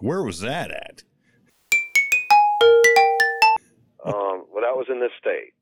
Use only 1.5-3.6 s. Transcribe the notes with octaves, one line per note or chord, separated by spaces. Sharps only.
D7
C#7
D#7
G#5
A#4
B6
G5
A6
A5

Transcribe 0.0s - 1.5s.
Where was that at?